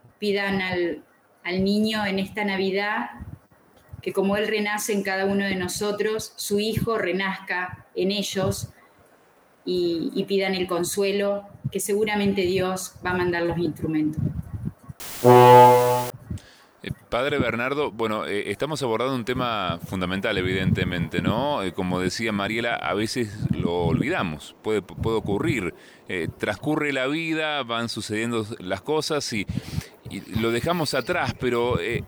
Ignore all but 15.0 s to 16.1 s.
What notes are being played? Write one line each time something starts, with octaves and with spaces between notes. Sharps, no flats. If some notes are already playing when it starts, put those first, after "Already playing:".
B2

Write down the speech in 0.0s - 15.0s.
Pidan al, al niño en esta Navidad, que como Él renace en cada uno de nosotros, su Hijo renazca en ellos y, pidan el consuelo, que seguramente Dios va a mandar los instrumentos.